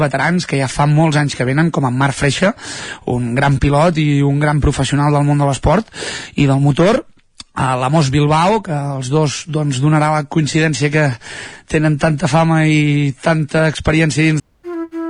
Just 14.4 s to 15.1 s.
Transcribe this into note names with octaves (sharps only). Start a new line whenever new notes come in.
F4
E4
E4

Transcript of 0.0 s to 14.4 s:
veterans que ja fa molt molts anys que venen, com en Marc Freixa, un gran pilot i un gran professional del món de l'esport i del motor, a l'Amos Bilbao, que els dos doncs, donarà la coincidència que tenen tanta fama i tanta experiència dins